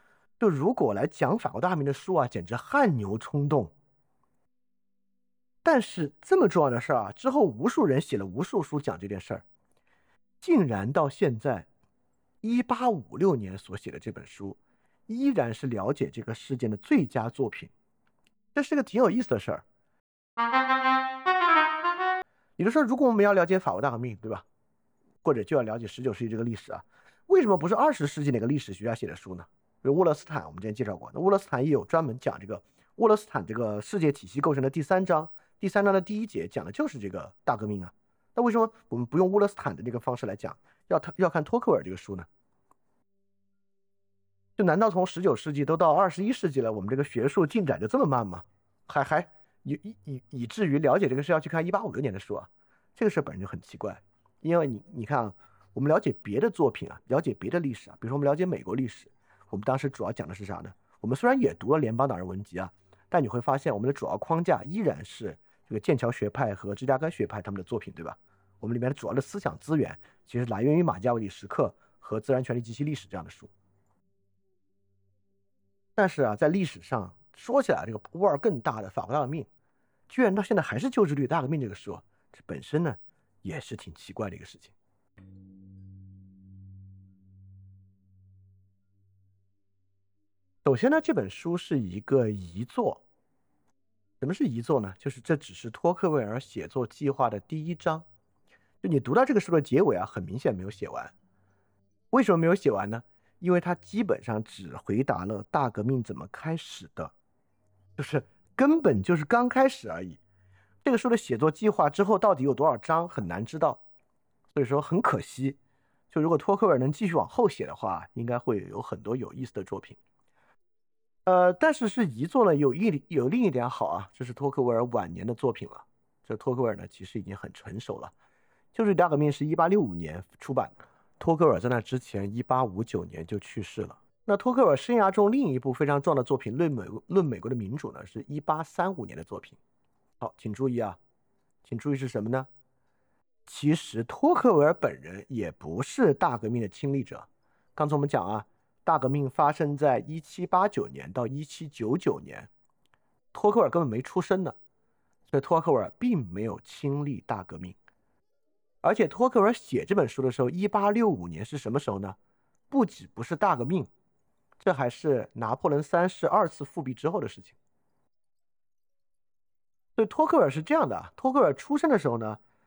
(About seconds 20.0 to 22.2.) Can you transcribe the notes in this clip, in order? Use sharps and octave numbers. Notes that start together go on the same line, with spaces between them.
A#3
C4
C4
C4
F#4
F4
E4
D#4
F4
F#4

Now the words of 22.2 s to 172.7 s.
也就是说，如果我们要了解法国大革命，对吧？或者就要了解十九世纪这个历史啊？为什么不是二十世纪哪个历史学家写的书呢？比如沃勒斯坦，我们之前介绍过，那沃勒斯坦也有专门讲这个沃勒斯坦这个世界体系构成的第三章，第三章的第一节讲的就是这个大革命啊。那为什么我们不用沃勒斯坦的那个方式来讲，要他要看托克维尔这个书呢？就难道从十九世纪都到二十一世纪了，我们这个学术进展就这么慢吗？还还以以以以至于了解这个事要去看一八五六年的书啊？这个事本身就很奇怪，因为你你看啊，我们了解别的作品啊，了解别的历史啊，比如说我们了解美国历史。我们当时主要讲的是啥呢？我们虽然也读了联邦党人文集啊，但你会发现我们的主要框架依然是这个剑桥学派和芝加哥学派他们的作品，对吧？我们里面的主要的思想资源其实来源于马加维里时刻和自然权利及其历史这样的书。但是啊，在历史上说起来，这个波尔更大的法国大革命，居然到现在还是旧制律大革命这个书，这本身呢也是挺奇怪的一个事情。首先呢，这本书是一个遗作。什么是遗作呢？就是这只是托克维尔写作计划的第一章。就你读到这个书的结尾啊，很明显没有写完。为什么没有写完呢？因为他基本上只回答了大革命怎么开始的，就是根本就是刚开始而已。这个书的写作计划之后到底有多少章，很难知道。所以说很可惜。就如果托克维尔能继续往后写的话，应该会有很多有意思的作品。呃，但是是遗作呢，有一有另一点好啊，这是托克维尔晚年的作品了。这托克维尔呢，其实已经很成熟了。就是大革命是一八六五年出版，托克维尔在那之前一八五九年就去世了。那托克尔生涯中另一部非常重要的作品《论美论美国的民主》呢，是一八三五年的作品。好，请注意啊，请注意是什么呢？其实托克维尔本人也不是大革命的亲历者。刚才我们讲啊。大革命发生在一七八九年到一七九九年，托克尔根本没出生呢，所以托克维尔并没有亲历大革命。而且托克维尔写这本书的时候，一八六五年是什么时候呢？不仅不是大革命，这还是拿破仑三世二次复辟之后的事情。所以托克维尔是这样的：托克维尔出生的时候呢，